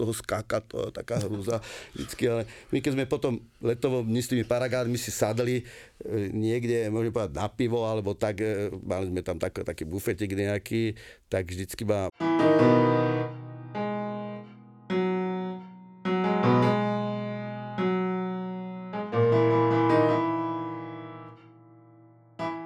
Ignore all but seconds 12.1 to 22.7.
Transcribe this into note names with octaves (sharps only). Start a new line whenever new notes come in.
E3 E4
D#3 D#4
B2 B3
G#3
F#3
F#3
G#3
B2 B3
G#3
F#3
G#3
A#2 A#3
E3 E4
E3 E4
E3 E4
D#3 D#4
E3 E4
E3 E4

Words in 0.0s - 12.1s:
toho skákať, to je taká hrúza vždycky, ale my keď sme potom letovo s tými paragánmi si sadli niekde, môžem povedať, na pivo, alebo tak, e, mali sme tam tak, taký bufetik nejaký, tak vždycky ma